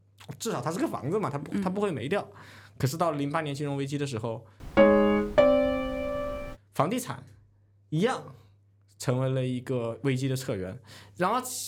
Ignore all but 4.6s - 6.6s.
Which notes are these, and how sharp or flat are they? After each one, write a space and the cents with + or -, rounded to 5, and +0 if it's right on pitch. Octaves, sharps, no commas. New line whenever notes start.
G#3 -5 D#4 +0 C#5 +0
C4 +0 D5 -20